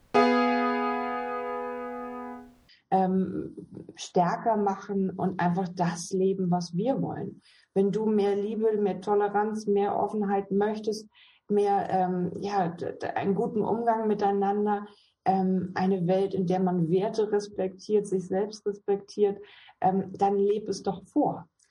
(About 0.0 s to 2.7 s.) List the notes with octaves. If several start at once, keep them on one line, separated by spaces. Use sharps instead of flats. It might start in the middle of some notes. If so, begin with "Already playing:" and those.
B3 G#4 F5